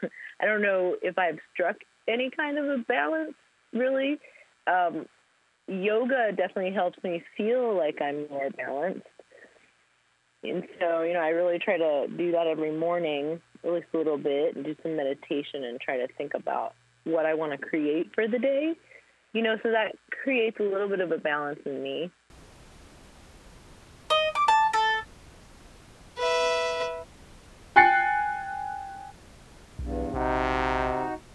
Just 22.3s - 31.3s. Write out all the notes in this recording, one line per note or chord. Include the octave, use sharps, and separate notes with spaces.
D#5
D6
A5
A4
B4 E5
G5 G#5 F#6 A6 C7 C#7
B1 E2 G2
A#1 C3 D#4 F#4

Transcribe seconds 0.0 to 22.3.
I don't know if I've struck any kind of a balance really. Um, yoga definitely helps me feel like I'm more balanced. And so, you know, I really try to do that every morning, at least a little bit, and do some meditation and try to think about what I want to create for the day. You know, so that creates a little bit of a balance in me.